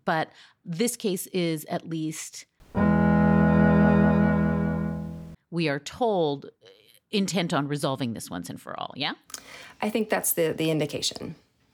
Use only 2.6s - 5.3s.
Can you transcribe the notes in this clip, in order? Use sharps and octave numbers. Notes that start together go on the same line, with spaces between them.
E2 G#3